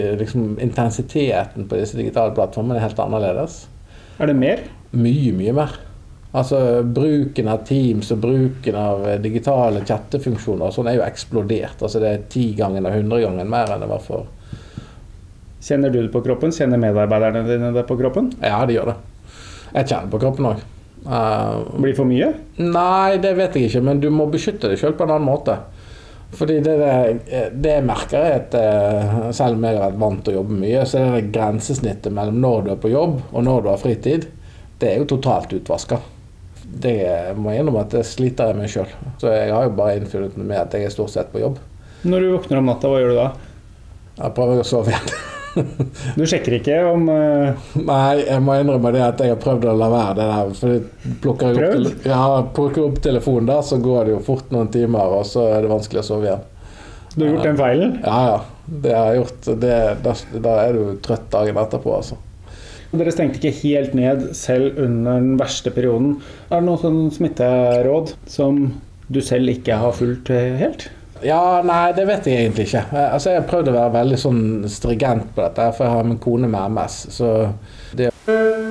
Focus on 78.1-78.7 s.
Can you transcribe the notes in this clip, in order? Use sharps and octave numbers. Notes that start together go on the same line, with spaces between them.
A3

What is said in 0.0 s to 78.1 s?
liksom, intensiteten på disse digitale plattformene er helt annerledes. Er det mer? Mye, mye mer. Altså Bruken av Teams og bruken av eh, digitale chattefunksjoner og sånn er jo eksplodert. Altså Det er ti ganger og hundre ganger mer enn det var for Kjenner du det på kroppen? Kjenner medarbeiderne dine det på kroppen? Ja, de gjør det. Jeg kjenner det på kroppen òg. Blir det for mye? Nei, det vet jeg ikke, men du må beskytte deg sjøl på en annen måte. Fordi det, det, det jeg merker er at eh, selv om jeg har vært vant til å jobbe mye, så er det grensesnittet mellom når du er på jobb og når du har fritid, det er jo totalt utvaska. Det må jeg innrømme at det sliter jeg med sjøl. Så jeg har jo bare innfunnet meg med at jeg er stort sett på jobb. Når du våkner om natta, hva gjør du da? Jeg prøver å sove igjen. Du sjekker ikke om uh... Nei, jeg må innrømme det at jeg har prøvd å la være det der. For plukker jeg opp, Prøvd? tele ja, plukker opp telefonen der, så går det jo fort noen timer, og så er det vanskelig å sove igjen. Du har gjort den feilen? Ja, ja. Det har jeg gjort. Det, da, da er du trøtt dagen etterpå, altså. Dere stengte ikke helt ned selv under den verste perioden. Er det noen sånn smitteråd som du selv ikke har fulgt helt? Ja, nei, det vet jeg egentlig ikke. Eh, Altså, jeg har prøvd å være veldig sånn strigent på dette, for jeg har min kone med MS. Så det